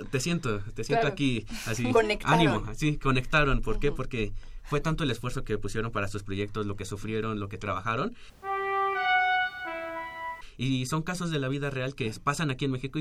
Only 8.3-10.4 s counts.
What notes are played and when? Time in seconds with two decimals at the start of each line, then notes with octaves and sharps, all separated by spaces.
8.44 G4
8.94 F#5
9.65 E4
9.96 B5